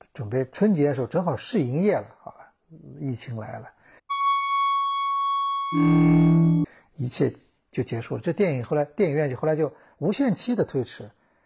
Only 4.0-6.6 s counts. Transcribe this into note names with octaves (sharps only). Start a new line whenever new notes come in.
C#6
E3 D4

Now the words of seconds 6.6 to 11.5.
一切就结束了。这电影后来电影院就后来就无限期的推迟，